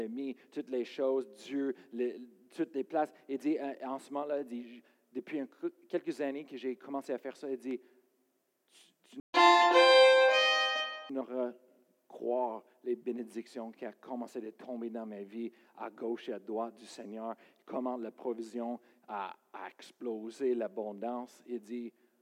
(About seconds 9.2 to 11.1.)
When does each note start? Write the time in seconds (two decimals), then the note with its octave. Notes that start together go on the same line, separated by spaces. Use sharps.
9.34 F4 A5
9.73 C5 G5
10.30 D#5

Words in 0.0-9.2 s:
amis, toutes les choses, Dieu, toutes les places. Il dit, euh, en ce moment-là, depuis quelques années que j'ai commencé à faire ça, il dit, tu, tu